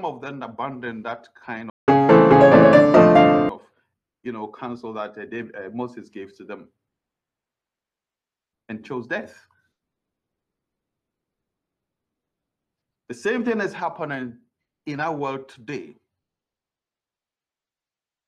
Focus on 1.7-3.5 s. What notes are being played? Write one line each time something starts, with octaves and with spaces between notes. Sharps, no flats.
C#3 G#4
E3 A3 C4 A4
C#3 G#4
C#5
E3 A3 C4 D5
C#5
D3 D5
F3 A3 C4 D#5
D3 F5